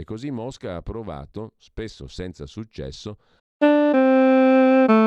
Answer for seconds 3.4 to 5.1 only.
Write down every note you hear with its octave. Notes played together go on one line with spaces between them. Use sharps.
D4
C4
A3